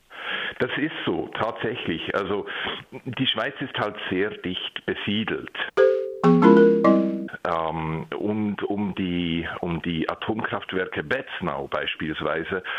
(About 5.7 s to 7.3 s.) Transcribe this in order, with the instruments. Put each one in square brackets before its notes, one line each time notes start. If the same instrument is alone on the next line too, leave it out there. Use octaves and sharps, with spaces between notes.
[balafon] G4 A4 C5
F3 B3 G#4 C#6
G#3 C#4 E4 F4 A#4 B5
A#4
G3 C4 E4 D#5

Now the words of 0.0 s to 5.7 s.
Das ist so, tatsächlich. Also die Schweiz ist halt sehr dicht besiedelt.